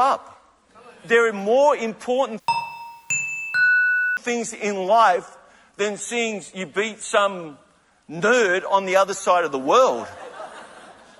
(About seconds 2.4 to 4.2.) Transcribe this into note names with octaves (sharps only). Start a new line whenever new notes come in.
A#5
E7
F#6